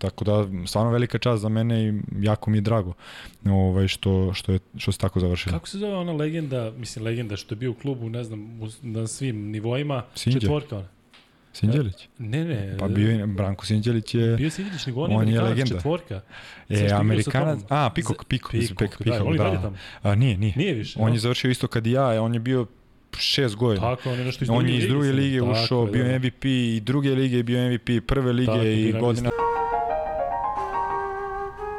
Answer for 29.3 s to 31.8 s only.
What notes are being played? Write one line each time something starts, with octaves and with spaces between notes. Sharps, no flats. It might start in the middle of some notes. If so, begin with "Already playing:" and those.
Already playing: A#4
A#5 C#6
G5 A#5
F5 G#5
D#5 G5
D#5 G5
C#5 F5
G5 A#5
G#5 C6
G4 G#5 C6
A#5 C#6
A#5 C#6
G#4